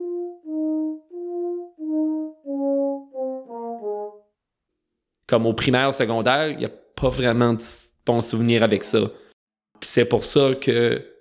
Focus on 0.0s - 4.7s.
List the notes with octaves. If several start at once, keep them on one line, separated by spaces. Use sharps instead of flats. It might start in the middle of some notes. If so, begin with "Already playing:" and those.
Already playing: F4
D#4
F4
D#4
C#4
C4
A#3
G#3